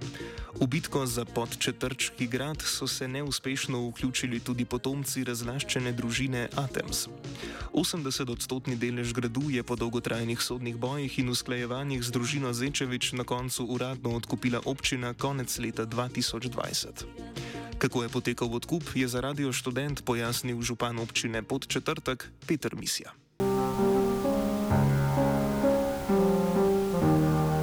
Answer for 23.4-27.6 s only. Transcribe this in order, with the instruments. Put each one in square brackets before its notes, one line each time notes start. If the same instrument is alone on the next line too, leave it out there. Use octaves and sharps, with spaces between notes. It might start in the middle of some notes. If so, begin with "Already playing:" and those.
Already playing: [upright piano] C3 G3
[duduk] C4
[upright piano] G3 [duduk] A#3
[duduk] C4
A#3
[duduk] G#3 [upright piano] C#4
[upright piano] C#2
[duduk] G#3 [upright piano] C#4
[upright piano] C#4
[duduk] F3 [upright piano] G3
[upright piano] G3
[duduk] F3
[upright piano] D#2 [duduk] D#3